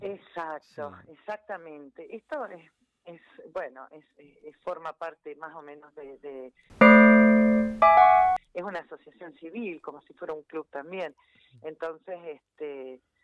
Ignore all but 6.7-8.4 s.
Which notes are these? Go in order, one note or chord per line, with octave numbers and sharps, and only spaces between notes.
A3 C5 D5 D6 C7 D7
E5 G#5 D6
F#5 C#6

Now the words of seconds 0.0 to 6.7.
Exacto, exactamente. Esto es, es bueno, es, forma parte más o menos de,